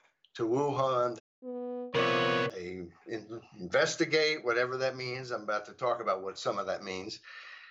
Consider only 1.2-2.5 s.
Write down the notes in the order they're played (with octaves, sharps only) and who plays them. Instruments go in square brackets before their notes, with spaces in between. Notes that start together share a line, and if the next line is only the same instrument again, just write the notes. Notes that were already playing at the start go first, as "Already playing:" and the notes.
[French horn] B3
[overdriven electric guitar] C3 B3 [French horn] F3 [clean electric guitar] A#4 D5 [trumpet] C#5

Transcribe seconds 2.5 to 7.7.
They investigate, whatever that means. I'm about to talk about what some of that means.